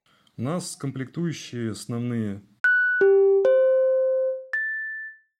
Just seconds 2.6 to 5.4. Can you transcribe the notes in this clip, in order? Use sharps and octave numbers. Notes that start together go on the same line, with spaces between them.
F#6
G4
C5
A6